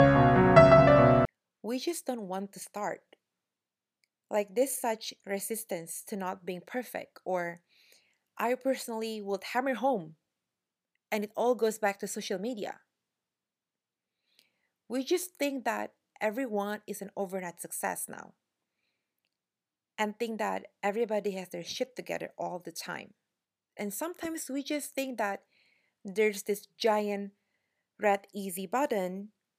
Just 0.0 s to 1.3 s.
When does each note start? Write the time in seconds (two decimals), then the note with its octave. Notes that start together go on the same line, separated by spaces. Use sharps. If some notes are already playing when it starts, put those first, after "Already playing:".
Already playing: C#2 C#5
0.15 B2
0.36 F#3
0.56 C#2 E5
0.71 E5
0.78 C#2
0.87 D5
0.98 B2